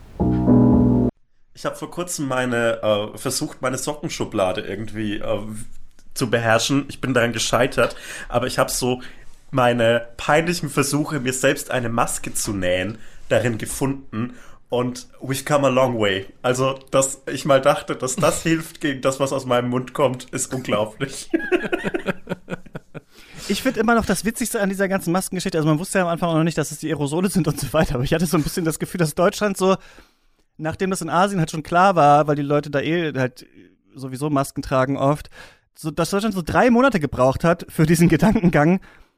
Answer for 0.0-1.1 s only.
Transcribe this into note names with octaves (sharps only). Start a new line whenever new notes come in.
B1
B2 G#3 B3 D4
B1